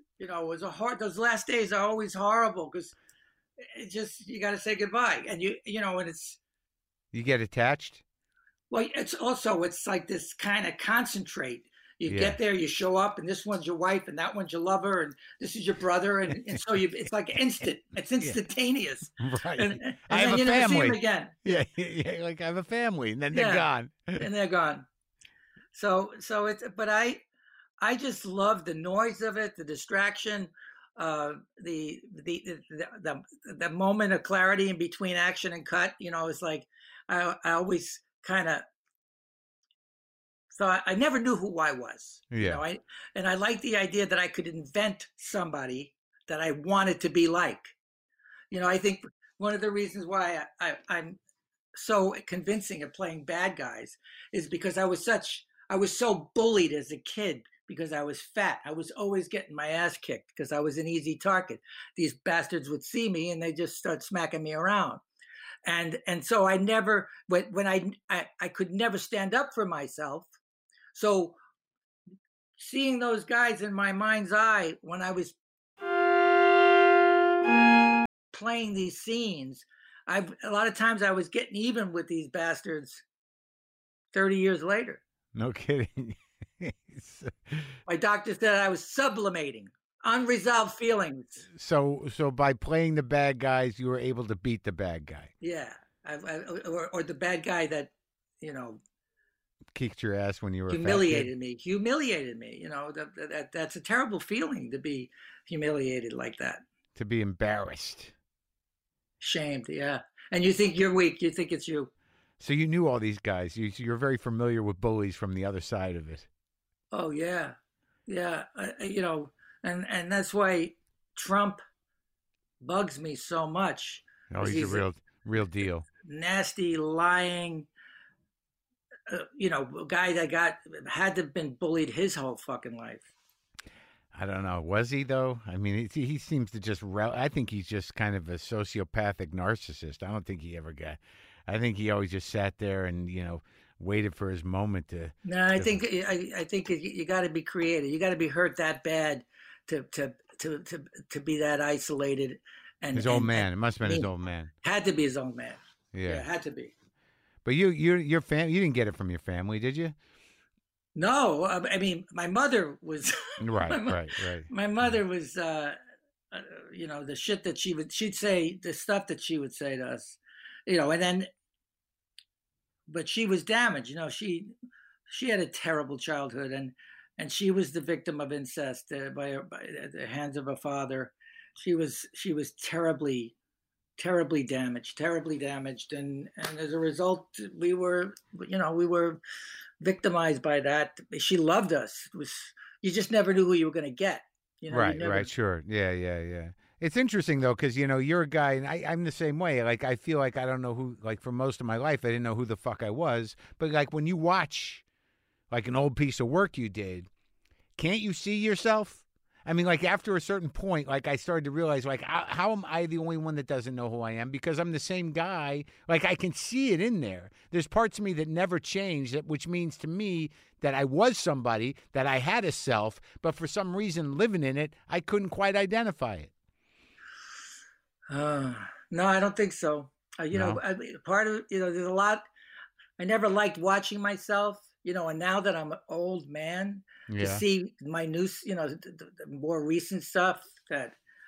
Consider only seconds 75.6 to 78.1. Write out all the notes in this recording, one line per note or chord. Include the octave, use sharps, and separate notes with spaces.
F4 G4
A#3 G#5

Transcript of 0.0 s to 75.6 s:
You know, it was a hard. Those last days are always horrible because it just you got to say goodbye, and you you know, and it's You get attached. well, it's also it's like this kind of concentrate. You Yeah. get there, you show up, and this one's your wife, and that one's your lover, and this is your brother, and, and so you it's like instant. It's instantaneous, Right. and, and I have then a you never family. again. Yeah, yeah, like I have a family, and then they're gone. and they're gone. So so it's but I I just love the noise of it, the distraction, uh, the, the the the the moment of clarity in between action and cut. You know, it's like I I always kind of thought I never knew who I was. You Yeah. know, I and I liked the idea that I could invent somebody that I wanted to be like. You know, I think one of the reasons why I, I, I'm so convincing at playing bad guys is because I was such I was so bullied as a kid because I was fat. I was always getting my ass kicked because I was an easy target. These bastards would see me and they just start smacking me around. And and so I never when when I I, I could never stand up for myself. So seeing those guys in my mind's eye when I was